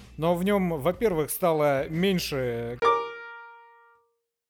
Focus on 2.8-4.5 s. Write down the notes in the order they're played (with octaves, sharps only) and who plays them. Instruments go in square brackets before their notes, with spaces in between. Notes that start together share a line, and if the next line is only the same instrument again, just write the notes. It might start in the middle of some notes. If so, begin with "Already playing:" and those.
[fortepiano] A#4 D6